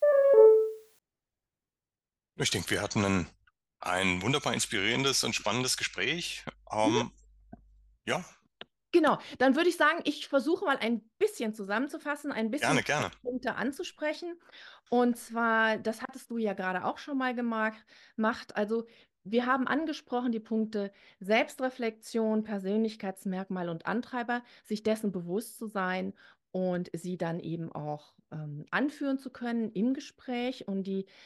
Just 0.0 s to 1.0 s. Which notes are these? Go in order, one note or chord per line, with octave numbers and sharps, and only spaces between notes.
D5
C#5
C#5
A4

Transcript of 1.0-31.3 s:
ich denke, wir hatten ein, ein wunderbar inspirierendes und spannendes Gespräch. Mhm. Ähm, ja, Genau, dann würde ich sagen, ich versuche mal ein bisschen zusammenzufassen, ein bisschen gerne, gerne. Punkte anzusprechen. Und zwar, das hattest du ja gerade auch schon mal gemacht. Also, wir haben angesprochen die Punkte Selbstreflexion, Persönlichkeitsmerkmal und Antreiber, sich dessen bewusst zu sein und sie dann eben auch ähm, anführen zu können im Gespräch und die